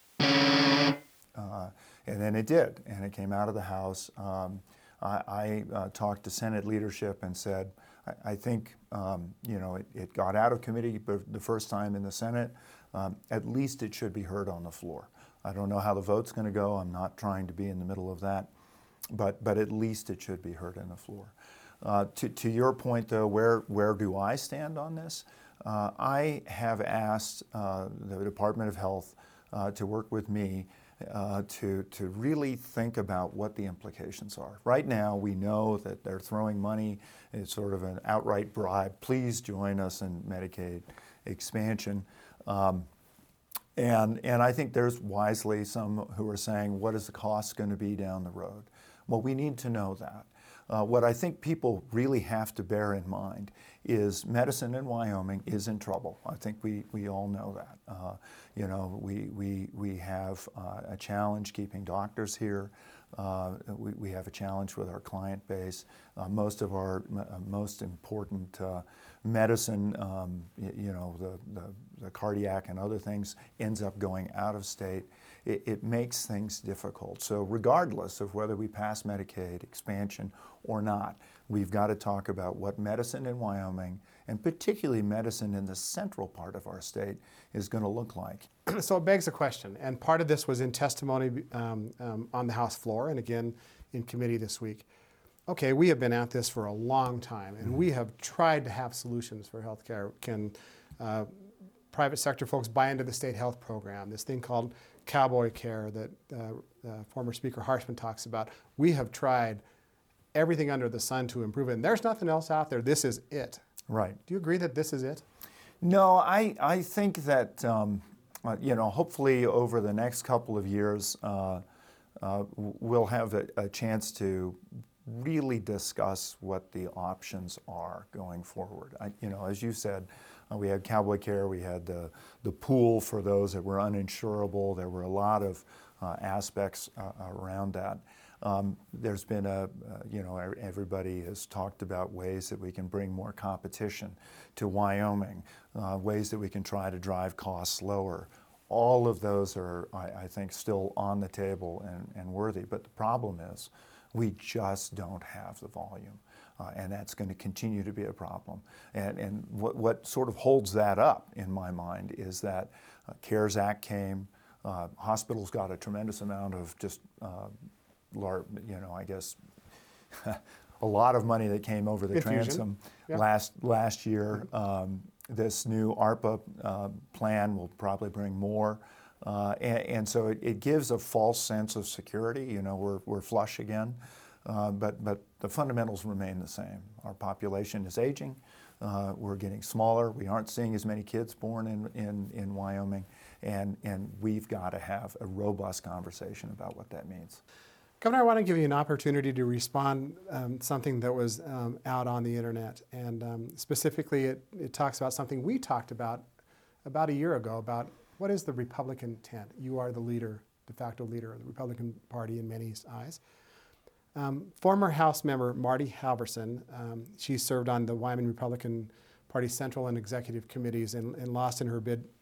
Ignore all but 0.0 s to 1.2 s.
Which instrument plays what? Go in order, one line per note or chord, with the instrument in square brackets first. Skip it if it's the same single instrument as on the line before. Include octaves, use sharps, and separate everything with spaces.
[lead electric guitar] D3 C#4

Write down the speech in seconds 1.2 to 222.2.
Uh, and then it did, and it came out of the House. Um, I, I uh, talked to Senate leadership and said, I, I think um, you know it, it, got out of committee the first time in the Senate. Um, at least it should be heard on the floor. I don't know how the vote's going to go. I'm not trying to be in the middle of that, but but at least it should be heard on the floor. Uh, to, to your point, though, where where do I stand on this? Uh, I have asked uh, the Department of Health uh, to work with me uh, to, to really think about what the implications are. Right now, we know that they're throwing money, it's sort of an outright bribe. Please join us in Medicaid expansion. Um, and, and I think there's wisely some who are saying, what is the cost going to be down the road? Well, we need to know that. Uh, what I think people really have to bear in mind is medicine in Wyoming is in trouble. I think we, we all know that. Uh, you know, we, we, we have uh, a challenge keeping doctors here. Uh, we, have a challenge with our client base. Uh, most of our uh, most important medicine, um, you, know, the, cardiac and other things, ends up going out of state. It, makes things difficult. So, regardless of whether we pass Medicaid expansion or not, we've got to talk about what medicine in Wyoming, and particularly medicine in the central part of our state, is going to look like. so it begs a question, and part of this was in testimony um, um, on the House floor, and again in committee this week. Okay, we have been at this for a long time, and we have tried to have solutions for healthcare. Can uh, private sector folks buy into the state health program? This thing called cowboy care that uh, uh, former Speaker Harshman talks about. We have tried everything under the sun to improve it, and there's nothing else out there. This is it. Right. Do you agree that this is it? No, I, I think that um, uh, you know, hopefully over the next couple of years, uh, uh, we'll have a, a, chance to really discuss what the options are going forward. I, you know, as you said, uh, we had Cowboy Care, we had the, the pool for those that were uninsurable. There were a lot of uh, aspects uh, around that. Um, there's been a, uh, you know, everybody has talked about ways that we can bring more competition to Wyoming, uh, ways that we can try to drive costs lower. All of those are, I, I think, still on the table and, and, worthy. But the problem is, we just don't have the volume. Uh, and that's going to continue to be a problem. And, and what, what, sort of holds that up, in my mind, is that uh, CARES Act came, uh, hospitals got a tremendous amount of just uh, you know, I guess a lot of money that came over the Infusion. transom yeah. last last year. Um, this new ARPA uh, plan will probably bring more. Uh, and, and, so it, it, gives a false sense of security. You know, we're, we're flush again, uh, but, but the fundamentals remain the same. Our population is aging, uh, we're getting smaller, we aren't seeing as many kids born in, in, in Wyoming, and, and we've got to have a robust conversation about what that means. Governor, I want to give you an opportunity to respond um, something that was um, out on the internet, and um, specifically, it, it talks about something we talked about about a year ago about what is the Republican tent. You are the leader, de facto leader of the Republican Party in many eyes. Um, former House member Marty Halverson, um, she served on the Wyoming Republican Party Central and Executive Committees and, and lost in her bid